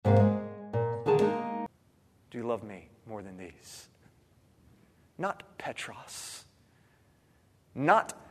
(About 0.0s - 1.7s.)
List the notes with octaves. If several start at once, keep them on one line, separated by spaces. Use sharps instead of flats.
G#2 C3 A#3 F5
G#3
A#2
D3 D#3 A#3 G#4 A5
G#3 A#3 D#4